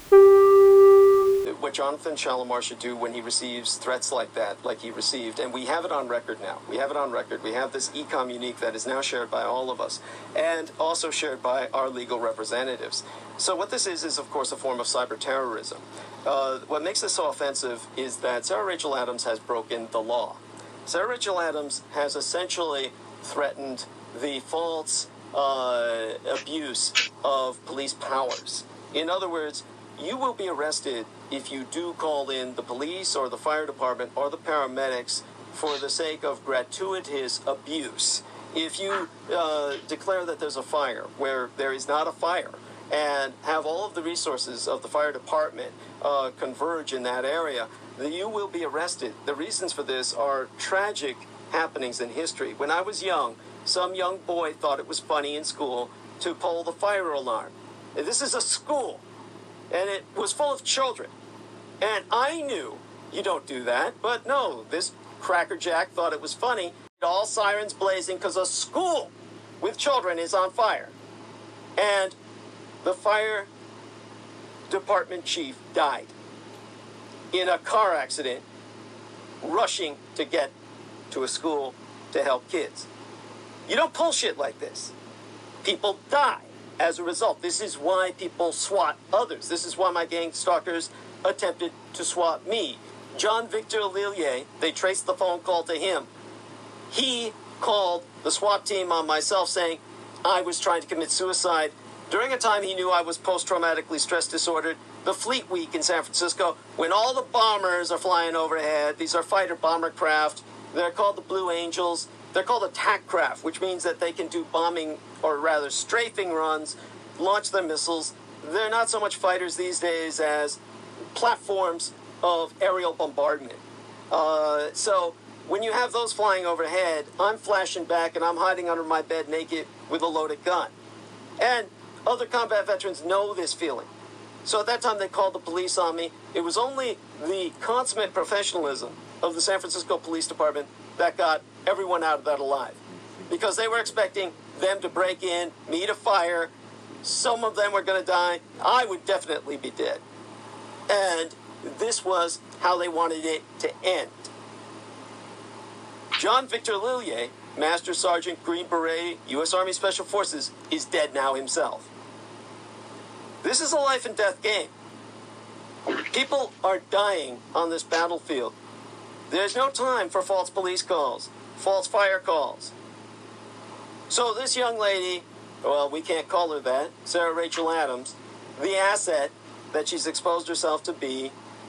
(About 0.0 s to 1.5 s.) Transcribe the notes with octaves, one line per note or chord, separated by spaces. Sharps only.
G4